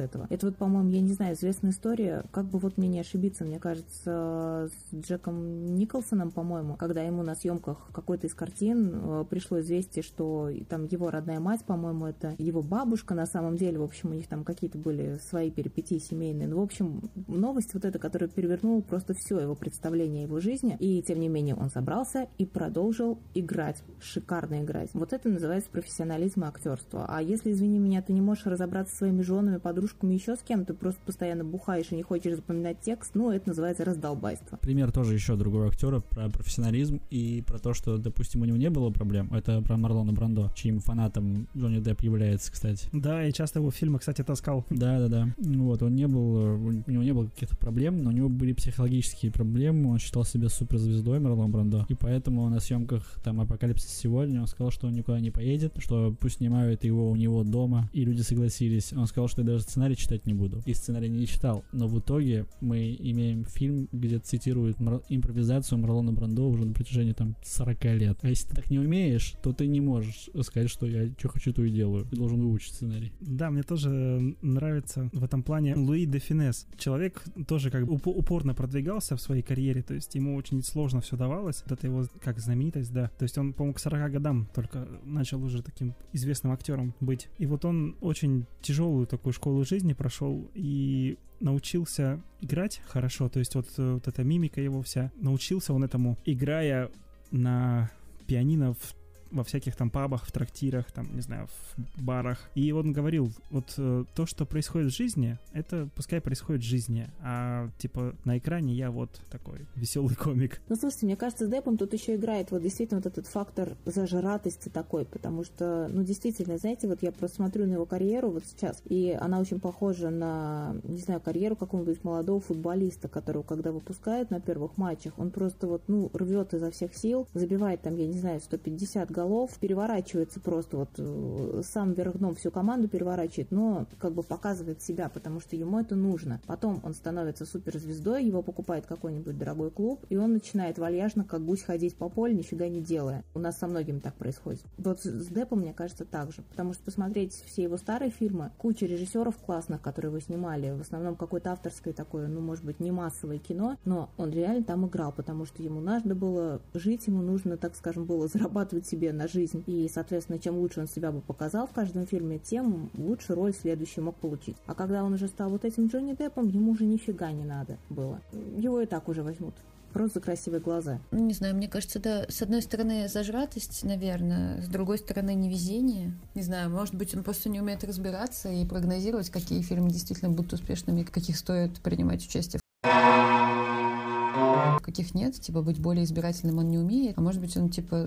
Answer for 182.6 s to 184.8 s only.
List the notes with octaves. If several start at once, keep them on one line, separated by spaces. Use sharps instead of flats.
A#2
C3
D3